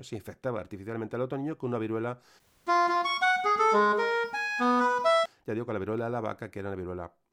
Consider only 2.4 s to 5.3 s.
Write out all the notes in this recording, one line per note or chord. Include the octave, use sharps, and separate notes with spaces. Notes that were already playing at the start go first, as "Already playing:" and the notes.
F4
F4
C#6
F#5
G#4
A4
G#3
A#4
G#5
B3
B4
E5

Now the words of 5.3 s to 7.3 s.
ya digo, con la viruela de la vaca, que era una viruela